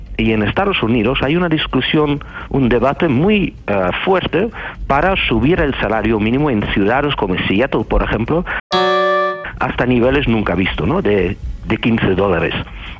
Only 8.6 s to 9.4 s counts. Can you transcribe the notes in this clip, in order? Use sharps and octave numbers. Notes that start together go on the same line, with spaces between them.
F#3 D5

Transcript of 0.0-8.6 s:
y en Estados Unidos hay una discusión, un debate muy eh, fuerte para subir el salario mínimo en ciudades como Seattle, por ejemplo,